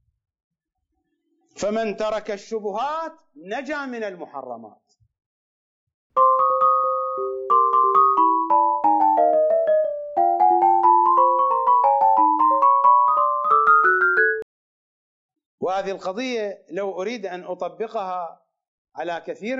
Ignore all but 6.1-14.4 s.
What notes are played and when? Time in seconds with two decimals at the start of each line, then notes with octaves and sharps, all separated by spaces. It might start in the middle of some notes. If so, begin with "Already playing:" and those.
6.17 C5 C6 D6
6.39 C#6 D#6
6.50 C5
6.61 C#6 D#6
6.84 C5
7.18 G4
7.50 A#4 C6 D6
7.73 C6 D6
7.84 G4
7.95 C#6 D#6
8.17 E4 B5 C#6
8.50 D5 A5 B5
8.84 D#4 G#5 A#5
9.00 G5 A5
9.17 A#4 D#5 F5
9.33 D#5
9.50 D5 E5
9.67 D#5
9.84 D5
10.17 F4 F5 G5
10.40 F#5 G#5
10.51 F4
10.62 G5 A5
10.83 F4 A5 B5
11.06 C6
11.17 C5 B5 C#6
11.39 C#6
11.50 A#4 A#5 C6
11.67 B5 C#6
11.84 C#5 G#5 A#5
12.01 G5 A5
12.17 D#4 A5 B5
12.39 A#5 C6
12.51 C#5
12.62 B5 C#6
12.84 D5 B5 C#6
13.08 D#6
13.17 D5 C6 D6
13.44 D#6
13.50 A4 D6 E6
13.67 D#6 F6
13.84 F#4 E6 F#6
14.01 F6 G6
14.17 A4 F#6 G#6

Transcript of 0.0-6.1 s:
فمن ترك الشبهات نجا من المحرمات.